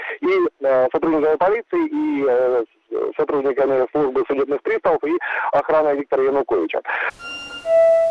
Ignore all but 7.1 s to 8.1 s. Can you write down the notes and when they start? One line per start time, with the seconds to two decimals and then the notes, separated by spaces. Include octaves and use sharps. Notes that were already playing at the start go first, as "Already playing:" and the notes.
7.21 F6
7.65 E5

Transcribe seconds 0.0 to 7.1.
и э, сотрудниками полиции, и э, сотрудниками службы судебных приставов, и охраной Виктора Януковича.